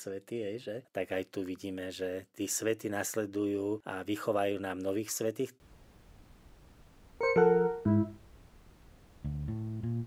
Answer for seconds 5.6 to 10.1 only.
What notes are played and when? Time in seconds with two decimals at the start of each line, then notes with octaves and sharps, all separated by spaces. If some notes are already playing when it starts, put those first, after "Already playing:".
7.21 A#4 C5 C#7
7.36 F3 A4 A#4 F#5
7.85 G#2 E4
9.25 D2
9.48 A2
9.83 A#2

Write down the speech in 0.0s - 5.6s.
svety, je, že? tak aj tu vidíme, že tí svety nasledujú a vychovajú nám nových svetých.